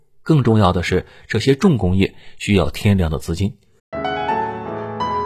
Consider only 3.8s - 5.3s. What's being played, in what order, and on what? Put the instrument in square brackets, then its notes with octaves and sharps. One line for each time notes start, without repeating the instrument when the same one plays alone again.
[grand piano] D#2 C#3 G#3 E5
F#5
G#5
A2 F#3 A3 A5
A2 E3 G#3
E2 B2 G#3 B5